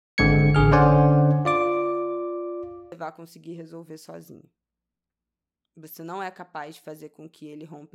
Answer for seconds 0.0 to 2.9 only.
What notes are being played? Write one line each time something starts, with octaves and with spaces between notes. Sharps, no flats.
G#1 D3 G#3 C4 G#6 C#7
A1 D3 G#4 F6
D3 C#4 C5 D5 F#5 G#5
F4 D5 D6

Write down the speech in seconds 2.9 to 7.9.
vá conseguir resolver sozinho. Você não é capaz de fazer com que ele rompa